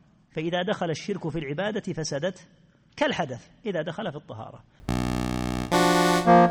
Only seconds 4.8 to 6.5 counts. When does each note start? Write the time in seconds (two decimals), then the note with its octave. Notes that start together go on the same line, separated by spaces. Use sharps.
4.88 B1
5.72 F3 D4 F#4
6.26 F3 A#3